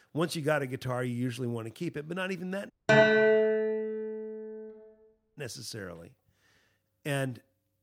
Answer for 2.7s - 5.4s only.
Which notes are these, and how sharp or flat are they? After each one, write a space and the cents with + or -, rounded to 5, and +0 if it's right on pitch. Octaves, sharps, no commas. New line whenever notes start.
A3 -20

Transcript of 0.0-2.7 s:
Once you got a guitar, you usually want to keep it, but not even that